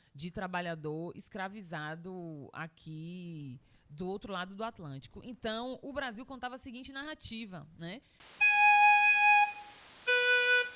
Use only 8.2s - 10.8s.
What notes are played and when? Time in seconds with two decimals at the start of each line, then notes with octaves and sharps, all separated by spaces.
8.41 G#5
10.07 B4